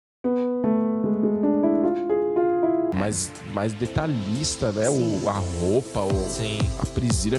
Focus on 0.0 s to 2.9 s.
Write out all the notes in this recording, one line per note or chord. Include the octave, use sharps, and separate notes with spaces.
B3
A3
G#3
G#3
D4
E4
F4
G#4
F4
E4